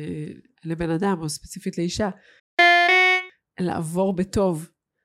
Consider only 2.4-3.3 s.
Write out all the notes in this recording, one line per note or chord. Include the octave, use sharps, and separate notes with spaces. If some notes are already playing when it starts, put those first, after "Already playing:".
F4
F#4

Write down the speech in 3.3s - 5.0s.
לעבור בטוב